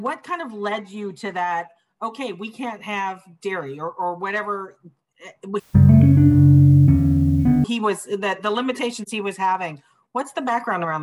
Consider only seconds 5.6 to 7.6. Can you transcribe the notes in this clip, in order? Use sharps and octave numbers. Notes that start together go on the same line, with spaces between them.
F#2 C#3 G3
A3
C#4
D4
F#2 C#3
E2 D3 C#4
D3 B3